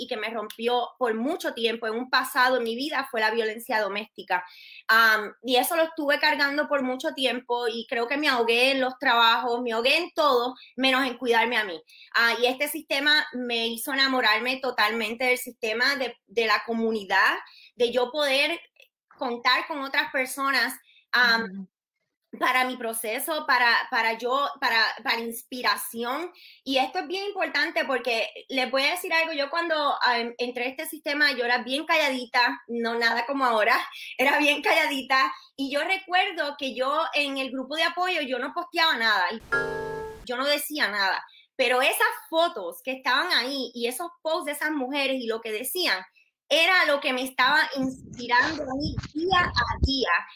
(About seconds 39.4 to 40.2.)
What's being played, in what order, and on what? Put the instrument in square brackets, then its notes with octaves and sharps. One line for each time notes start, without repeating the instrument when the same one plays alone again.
[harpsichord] D#3 C4 G4 [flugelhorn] A4 [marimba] F6 [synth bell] G#6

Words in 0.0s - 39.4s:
y que me rompió por mucho tiempo en un pasado en mi vida fue la violencia doméstica. y eso lo estuve cargando por mucho tiempo y creo que me ahogué en los trabajos, me ahogué en todo, menos en cuidarme a mí. Ah, y este sistema me hizo enamorarme totalmente del sistema de, de la comunidad, de yo poder contar con otras personas para mi proceso, para, para yo, para, para inspiración. Y esto es bien importante porque les voy a decir algo, yo cuando um, entré este sistema, yo era bien calladita, no nada como ahora, era bien calladita. Y yo recuerdo que yo en el grupo de apoyo, yo no posteaba nada y